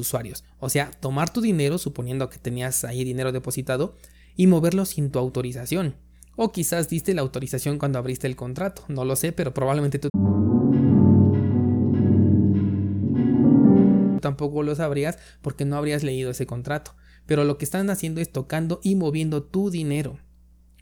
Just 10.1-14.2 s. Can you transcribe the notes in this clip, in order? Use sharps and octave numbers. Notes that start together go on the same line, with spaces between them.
G2
G#2
A#2
B2
A#2 C#3
G#2
G2 A#2
G#2 B2
A#2 C#3
G#2 B2
G2 A#2
G#2
G2 A#2
A#2 C#3
B2
A#2 C#3
B2 D#3
A#3 C#4
G#3 B3
G3 A#3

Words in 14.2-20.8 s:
tampoco lo sabrías porque no habrías leído ese contrato. Pero lo que están haciendo es tocando y moviendo tu dinero.